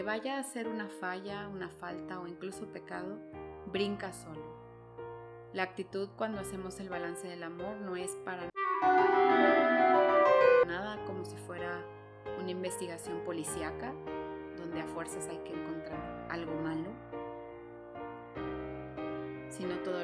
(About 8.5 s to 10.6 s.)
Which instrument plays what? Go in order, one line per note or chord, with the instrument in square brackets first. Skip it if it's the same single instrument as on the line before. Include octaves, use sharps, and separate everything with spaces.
[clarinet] G4
F#4
E4
[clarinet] D4 [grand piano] F#4
[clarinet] E4 [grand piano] G4
[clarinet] C4 [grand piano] F#4
[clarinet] B3 [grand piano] E4
[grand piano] D4
[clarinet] C4 [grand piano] E4
[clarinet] B3
[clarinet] C4 [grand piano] F#4
[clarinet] E4 [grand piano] D5
[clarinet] G4 [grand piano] D5
[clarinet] G4 [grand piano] C5
[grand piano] B4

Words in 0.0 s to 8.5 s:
vaya a ser una falla, una falta o incluso pecado, brinca solo. La actitud cuando hacemos el balance del amor no es para